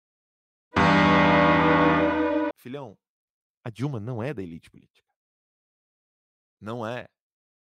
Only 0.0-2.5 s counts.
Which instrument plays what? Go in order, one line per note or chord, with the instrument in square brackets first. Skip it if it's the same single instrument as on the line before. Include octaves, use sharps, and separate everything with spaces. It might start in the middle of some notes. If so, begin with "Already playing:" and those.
[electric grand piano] E2 G2 [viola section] D4 D#4 B4